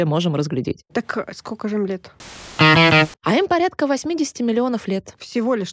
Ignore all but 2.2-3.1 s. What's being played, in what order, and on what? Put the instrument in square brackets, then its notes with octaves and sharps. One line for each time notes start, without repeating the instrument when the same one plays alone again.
[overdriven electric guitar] D#3
E3
D#3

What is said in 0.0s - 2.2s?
можем разглядеть. Так сколько же им лет?